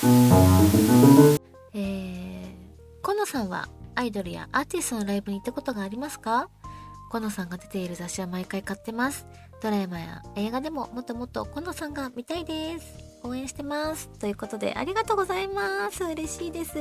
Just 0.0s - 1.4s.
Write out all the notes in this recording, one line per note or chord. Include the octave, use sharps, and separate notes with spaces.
B2
F#2
G#2
A2
B2
C#3
D3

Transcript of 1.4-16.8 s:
えー、コノさんはアイドルやアーティストのライブに行ったことがありますか？コノさんが出ている雑誌は毎回買ってます。ドラマや映画でももっともっとコノさんが見たいです。応援してます。ということで、ありがとうございます。嬉しいです。